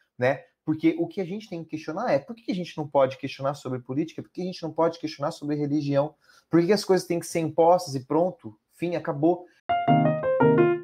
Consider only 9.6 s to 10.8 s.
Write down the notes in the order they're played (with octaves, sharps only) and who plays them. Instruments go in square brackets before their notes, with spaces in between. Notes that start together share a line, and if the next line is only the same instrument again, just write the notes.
[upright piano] F5
C3 D#3 A#3 F5
D#5
C5
C3 D#3 A#3 A#4
F4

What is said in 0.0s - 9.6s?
né? Porque o que a gente tem que questionar é por que a gente não pode questionar sobre política, por que a gente não pode questionar sobre religião, por que as coisas têm que ser impostas e pronto, fim, acabou.